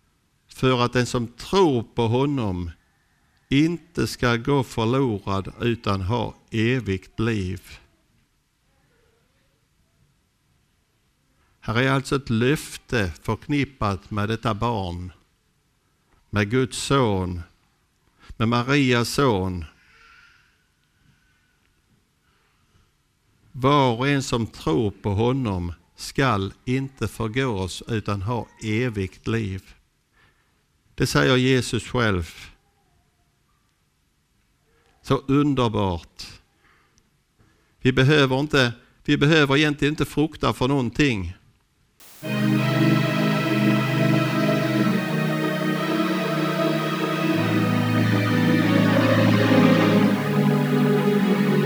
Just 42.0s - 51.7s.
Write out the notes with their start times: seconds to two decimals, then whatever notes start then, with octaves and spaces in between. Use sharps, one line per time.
42.21 C3 D#3 G#3 D#4 D#5
42.54 E4 E5
44.13 E4 E5
44.77 D#3 F#3 A3 D#4 D#5
45.73 E4 E5
47.32 A2 E3 G3 B3 D#4 D#5
47.96 D4 D5
48.60 C#4 C#5
48.92 C4 C5
49.23 G#3 G#4
49.88 D3 G3 B3
50.52 G#3 G#4
51.16 F#3 F#4